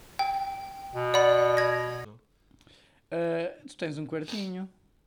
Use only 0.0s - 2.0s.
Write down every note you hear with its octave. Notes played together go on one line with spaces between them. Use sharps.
G5
B2
D5 F#5 B5
G#6 A#6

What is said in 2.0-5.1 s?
não? Eh, tu tens um quartinho.